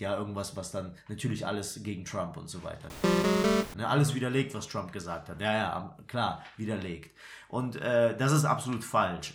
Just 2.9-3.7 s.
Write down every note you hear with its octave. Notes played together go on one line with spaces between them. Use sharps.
F3 G3
F#3 G#3
G3 A3